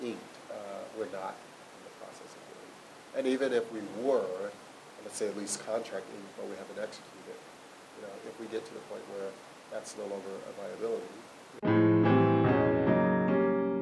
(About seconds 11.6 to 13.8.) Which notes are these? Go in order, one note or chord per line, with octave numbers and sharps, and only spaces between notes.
A2 F3 G#3
A2 E3 G3 C4
E2 B2 G#3 C#4
C#3 F#3 A#3 D#4
G3 A#3 C#4